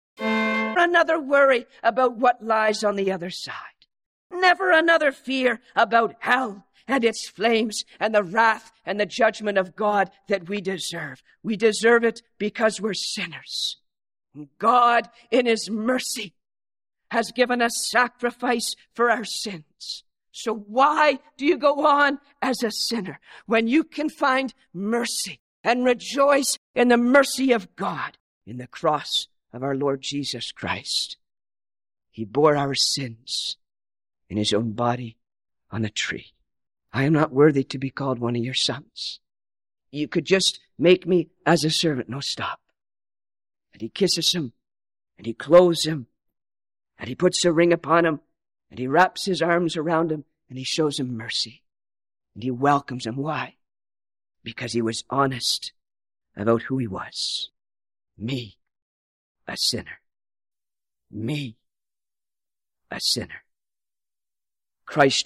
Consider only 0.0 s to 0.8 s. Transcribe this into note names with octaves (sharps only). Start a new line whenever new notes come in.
A3 C5